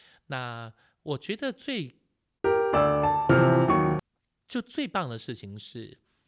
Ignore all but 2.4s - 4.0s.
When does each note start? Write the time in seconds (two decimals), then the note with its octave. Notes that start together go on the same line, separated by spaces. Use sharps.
2.44 G4 A#4
2.73 D2 D5 E6
3.03 A5
3.29 C3 E3 F3 C4 F6
3.68 D#2 F#3 C#6